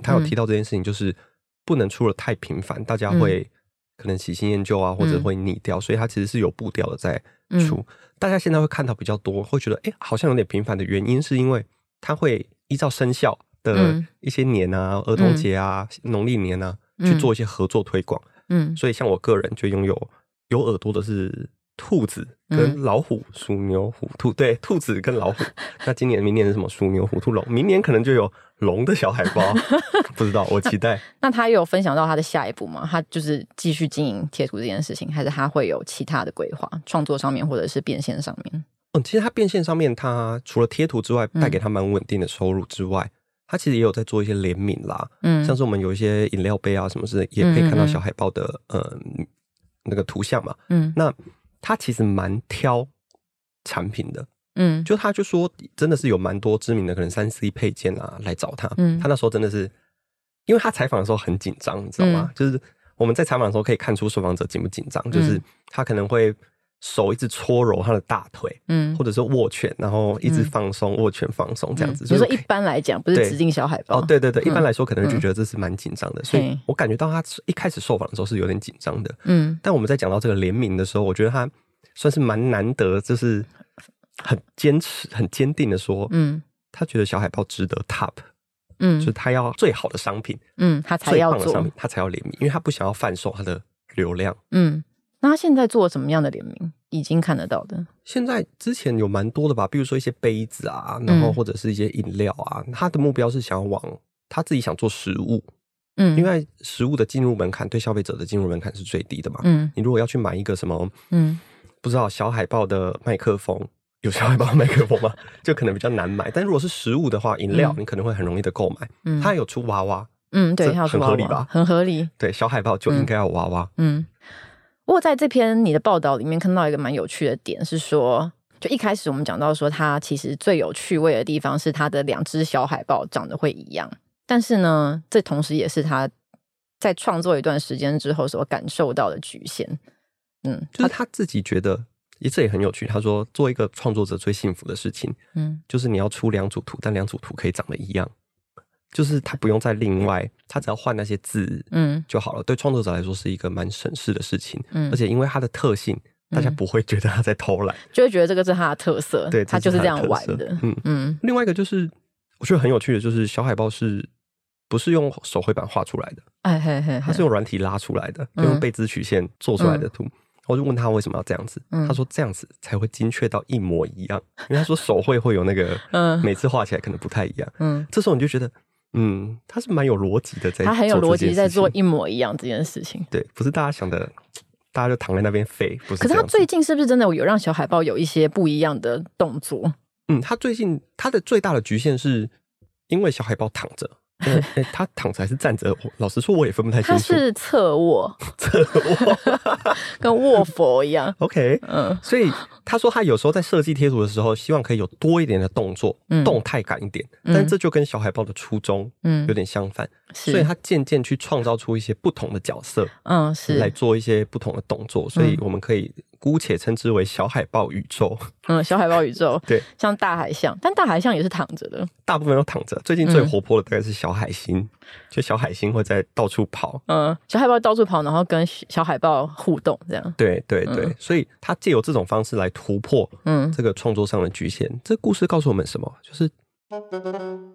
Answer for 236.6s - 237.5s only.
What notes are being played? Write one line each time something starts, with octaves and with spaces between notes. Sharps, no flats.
G#3
F#3
F#3
G3
F#3